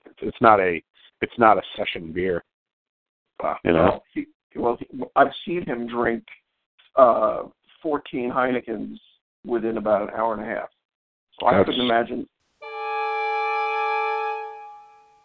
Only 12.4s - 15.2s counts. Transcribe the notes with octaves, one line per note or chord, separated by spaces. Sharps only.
A4 D5 G#5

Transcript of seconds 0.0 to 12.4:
It's, it's not a it's not a session beer. You know. Well, he, well, he, I've seen him drink uh, 14 Heinekens within about an hour and a half. So I That's- couldn't imagine.